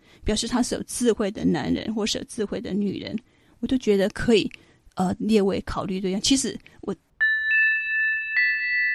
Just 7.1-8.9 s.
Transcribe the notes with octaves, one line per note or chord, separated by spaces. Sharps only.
A6
E7
B6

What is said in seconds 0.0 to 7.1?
表示他是有智慧的男人或是有智慧的女人，我就觉得可以呃列为考虑对象。其实我。